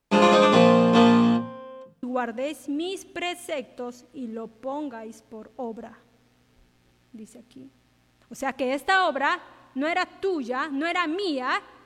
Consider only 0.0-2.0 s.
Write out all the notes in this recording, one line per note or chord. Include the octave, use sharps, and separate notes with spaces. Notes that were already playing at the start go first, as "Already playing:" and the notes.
G2 F3 G#3
D4 F4
C4 D#4
D4
A#1 A#2 F3 C4
A#1 A#2 F3 A#3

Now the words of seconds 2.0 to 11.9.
guardéis mis preceptos y lo pongáis por obra. Dice aquí. O sea que esta obra no era tuya, no era mía,